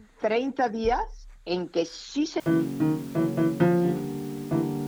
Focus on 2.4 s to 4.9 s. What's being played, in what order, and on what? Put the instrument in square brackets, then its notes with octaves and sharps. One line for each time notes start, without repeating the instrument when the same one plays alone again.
[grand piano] C#3 F#3 A#3 C#4 [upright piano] E3
[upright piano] D#3
[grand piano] C#3 F#3 A#3 C#4 [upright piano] E3
[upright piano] E3
F3
[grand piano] D3 G3 A#3
[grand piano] D3 G3 A#3 [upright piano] E3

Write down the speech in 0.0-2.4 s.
30 días en que sí se